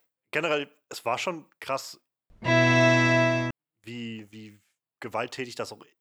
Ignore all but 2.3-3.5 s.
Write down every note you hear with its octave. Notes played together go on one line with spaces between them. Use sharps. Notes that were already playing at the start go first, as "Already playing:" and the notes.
B2 E4 E5